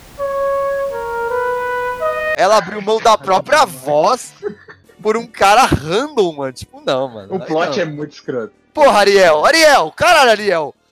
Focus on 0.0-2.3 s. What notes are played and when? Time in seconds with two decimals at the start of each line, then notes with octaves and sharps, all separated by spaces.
0.20 C#5
0.93 A#4
1.30 B4
2.02 D#5